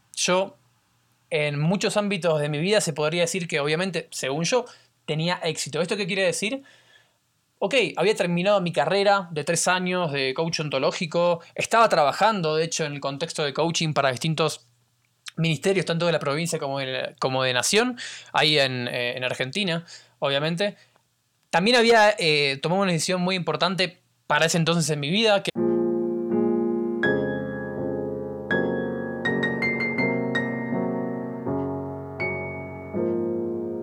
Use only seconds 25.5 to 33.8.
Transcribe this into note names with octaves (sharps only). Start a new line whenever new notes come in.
A#2 F3 G#3
A#2 F3 G#3
F2 C#3 G#3 G#6
F2 C#3 G#3
F2 C#3 F#3 A#3 G#6
F2 C#3 F#3 A#3 A#6
A#6
C7
C7
C3 F#3 A#3 C7
A#6
C3 F#3 A#3
F#2 C#3 F#3
F#2 C#3 F#3 C#7
G#2 F3 A#3